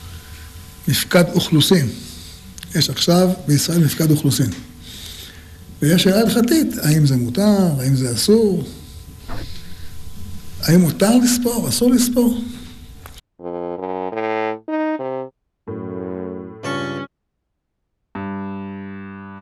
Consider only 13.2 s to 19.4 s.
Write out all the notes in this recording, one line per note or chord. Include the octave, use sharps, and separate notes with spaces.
F2
F#2
A2
D#4
C3
F#2 A2
C#2 G2 C#4 A5 C#6
G2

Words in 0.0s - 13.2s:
מפקד אוכלוסין. יש עכשיו בישראל מפקד אוכלוסין. ויש שאלה הלכתית, האם זה מותר, האם זה אסור, האם מותר לספור, אסור לספור.